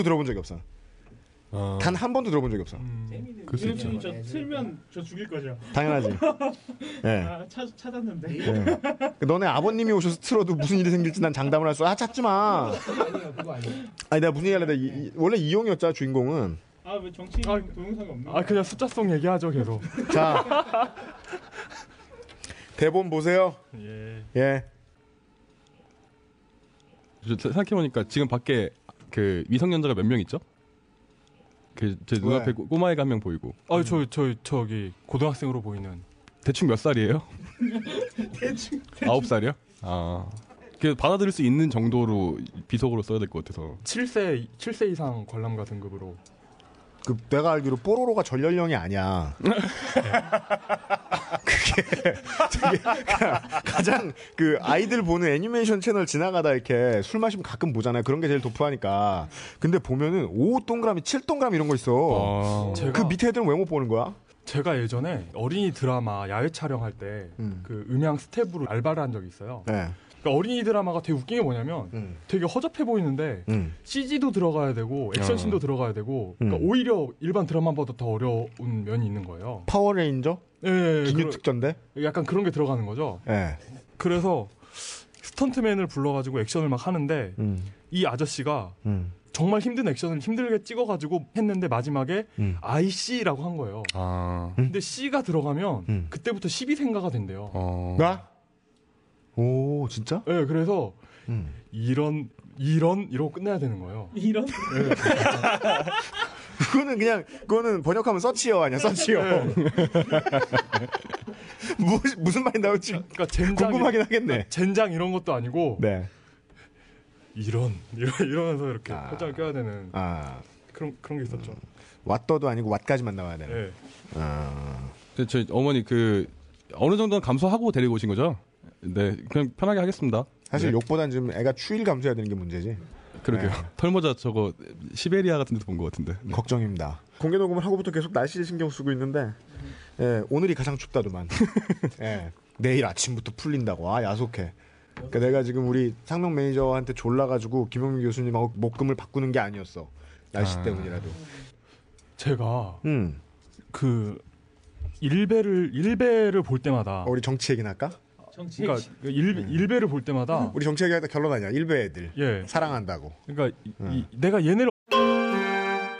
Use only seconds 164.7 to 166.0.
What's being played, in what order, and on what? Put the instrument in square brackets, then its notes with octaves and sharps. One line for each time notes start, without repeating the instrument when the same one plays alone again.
[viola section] A#3 [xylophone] G#4 C5 C6 [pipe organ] G5
[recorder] G3